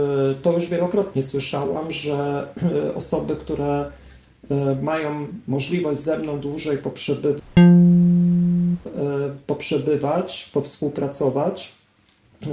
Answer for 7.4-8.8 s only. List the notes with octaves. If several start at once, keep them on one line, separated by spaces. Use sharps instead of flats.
F3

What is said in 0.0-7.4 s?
Y, to już wielokrotnie słyszałam, że y, osoby, które y, mają możliwość ze mną dłużej